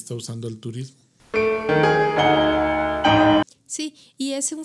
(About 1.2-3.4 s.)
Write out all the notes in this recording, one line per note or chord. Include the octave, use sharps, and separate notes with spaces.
A3 D7
D#3
G#4
D2 D#4 F#5 G7
A1 G#2 D#4 G5 F#7